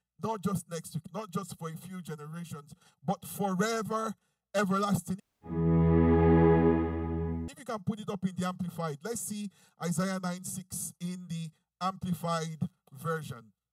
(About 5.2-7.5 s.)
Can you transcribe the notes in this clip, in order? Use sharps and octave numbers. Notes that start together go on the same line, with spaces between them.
E2 E3 B3 G#4